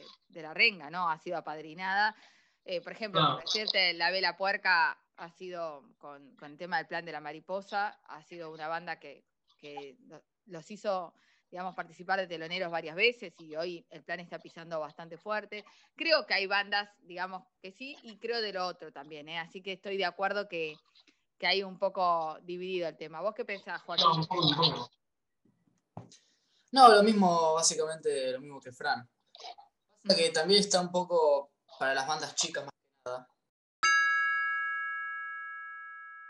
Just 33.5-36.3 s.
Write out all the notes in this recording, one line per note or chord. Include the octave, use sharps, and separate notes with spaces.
E6 G#6 C#7 F7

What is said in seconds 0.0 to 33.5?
de, La Renga, ¿no? Ha sido apadrinada. Eh, por ejemplo, por decirte, La Vela Puerca ha sido, con, el tema del plan de la mariposa, ha sido una banda que, los hizo, digamos, participar de teloneros varias veces y hoy el plan está pisando bastante fuerte. Creo que hay bandas, digamos, que sí, y creo de lo otro también, ¿eh? Así que estoy de acuerdo que, que hay un poco dividido el tema. ¿Vos qué pensás, Juan? No, lo mismo, básicamente, lo mismo que Fran. Que también está un poco para las bandas chicas más que nada.